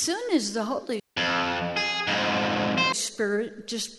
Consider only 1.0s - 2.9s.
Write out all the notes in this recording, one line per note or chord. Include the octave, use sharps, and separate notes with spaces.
F2
G#4
F2 G#2
C5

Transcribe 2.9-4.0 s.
Spirit just